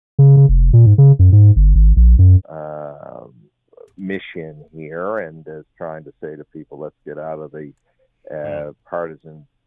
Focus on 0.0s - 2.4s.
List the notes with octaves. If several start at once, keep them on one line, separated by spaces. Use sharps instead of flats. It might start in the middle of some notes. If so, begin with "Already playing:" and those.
C#3
C#3
F1
A#2
G#2
C#3
F#2
G#2
G1
G#1
A#1
F#2